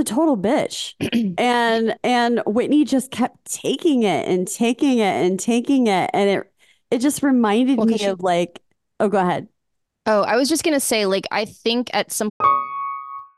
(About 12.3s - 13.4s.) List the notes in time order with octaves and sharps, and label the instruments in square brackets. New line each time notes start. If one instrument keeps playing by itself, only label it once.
[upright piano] C#6 D#6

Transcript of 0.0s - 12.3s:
total bitch. and and Whitney just kept taking it and taking it and taking it and it it just reminded Well, me she- of like oh go ahead. Oh, I was just gonna say, like, I think at some